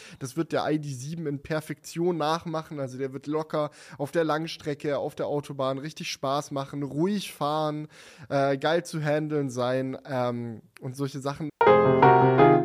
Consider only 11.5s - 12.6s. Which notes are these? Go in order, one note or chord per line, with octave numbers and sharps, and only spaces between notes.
A#4
F1 G#4 C5
C3
C3 F#4 A#4
C3
D#3 F4 G#4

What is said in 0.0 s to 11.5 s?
Das wird der ID7 in Perfektion nachmachen. Also der wird locker auf der Langstrecke, auf der Autobahn richtig Spaß machen, ruhig fahren, äh, geil zu handeln sein ähm, und solche Sachen.